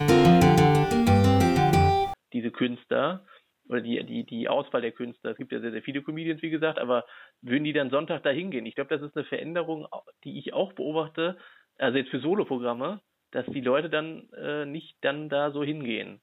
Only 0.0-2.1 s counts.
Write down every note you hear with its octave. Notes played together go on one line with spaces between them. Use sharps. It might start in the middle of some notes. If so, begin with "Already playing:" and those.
Already playing: D3
C4 F4 A#4
F3
D3 G4
D3
D4
A#3
G2 G4
C4
F3 G4
D3
F2 G4